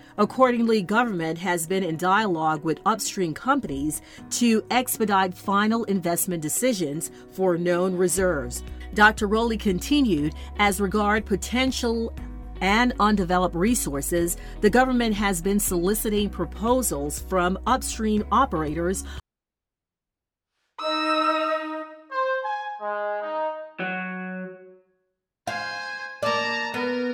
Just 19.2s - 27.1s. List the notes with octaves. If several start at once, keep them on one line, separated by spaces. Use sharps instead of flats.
D#4 E6
C5
G#5
G#3
D#4
F#3
C5 F5 G#5
A#3 D5 A5 A#5
B3 A#4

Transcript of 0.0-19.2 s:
Accordingly, government has been in dialogue with upstream companies to expedite final investment decisions for known reserves. Dr. Rowley continued as regard potential and undeveloped resources, the government has been soliciting proposals from upstream operators